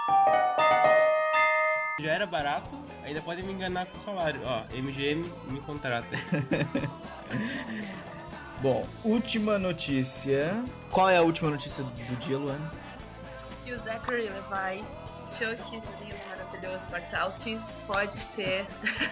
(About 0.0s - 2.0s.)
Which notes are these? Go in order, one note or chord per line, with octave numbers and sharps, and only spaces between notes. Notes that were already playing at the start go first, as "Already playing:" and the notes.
Already playing: A#5 D6 A6
G5
D#5
F#5
D#5 A#5 D#6 A6 C7
F#5
D#5
A#5 D#6 A6 C7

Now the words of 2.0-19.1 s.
Já era barato, ainda pode me enganar com o salário. Ó, MGM me contrata. Bom, última notícia. Qual é a última notícia do dia, Luana? Que o Zachary Levi, Chuck, esse lindo, maravilhoso Bartowski, pode ser.